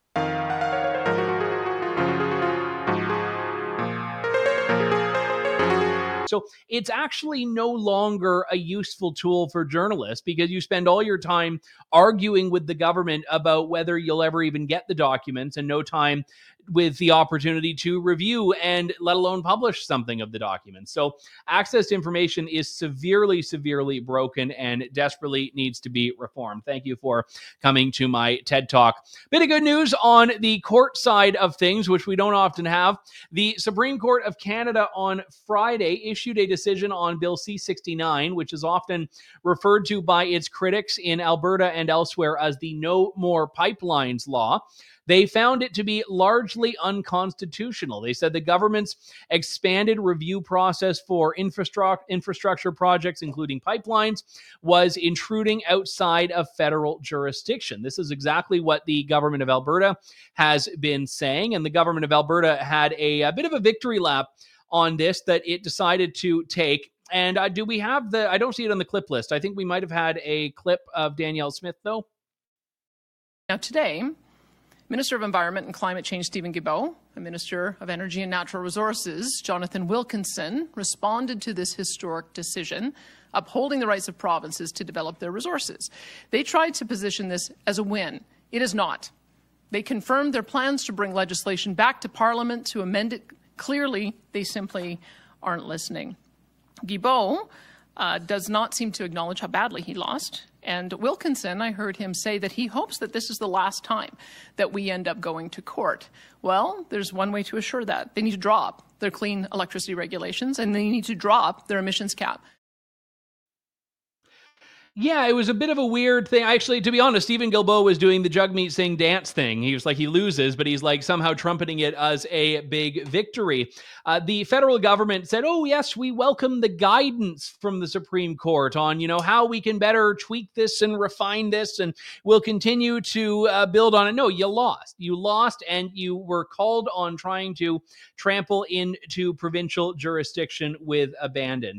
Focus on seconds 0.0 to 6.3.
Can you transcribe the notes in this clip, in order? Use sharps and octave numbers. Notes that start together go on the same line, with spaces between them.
F2 D#3 F5
F#5
F5
C#5
C#5
C5
G#2 F3 A#4
F#4
F#4
G#4
F#4
F#4
F4
F#2 C#3 F3 F4
F#4
G#4
F#4
F4
G#2 F3 F#4
G#4
A#2 F3
A#4
C5
C#5
C5
A#2 F3 A#4
G#4
G#4
C5
C5
C#5
F#2 F3 G#4
F#4
G#4